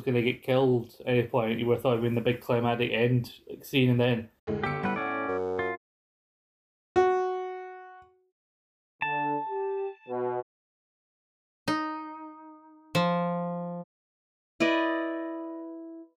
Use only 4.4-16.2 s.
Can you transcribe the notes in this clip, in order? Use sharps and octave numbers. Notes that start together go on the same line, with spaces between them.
D2 A2 G#3
G1 G4 E6 C#7
A2 G3 B4 F#5
C#4 D5
F#2
F4
F#4
D3 A5
G4
B2
D#4
F3
E4 B4 D5 D#5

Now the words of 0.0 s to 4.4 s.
going to get killed at any point, you would have thought it would have been the big climatic end like, scene, and then